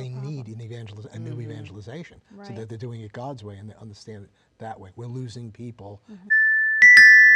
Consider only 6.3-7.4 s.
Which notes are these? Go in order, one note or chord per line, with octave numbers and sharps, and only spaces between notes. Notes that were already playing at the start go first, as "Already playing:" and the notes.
Already playing: A6
B6
A6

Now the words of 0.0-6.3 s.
have They need an evangeliz- a new evangelization, so that they're doing it God's way and they understand it that way. We're losing people Mm-hmm.